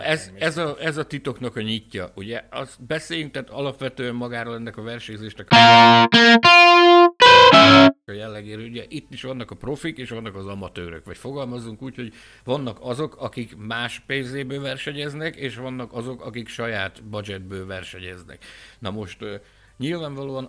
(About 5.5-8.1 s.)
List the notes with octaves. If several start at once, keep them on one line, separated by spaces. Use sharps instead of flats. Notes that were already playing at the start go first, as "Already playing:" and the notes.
A#3 F4
A#3
F4
B4 C5
C#4 E5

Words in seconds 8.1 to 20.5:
a jellegéről, ugye itt is vannak a profik, és vannak az amatőrök, vagy fogalmazunk úgy, hogy vannak azok, akik más pénzéből versenyeznek, és vannak azok, akik saját budgetből versenyeznek. Na most Nyilvánvalóan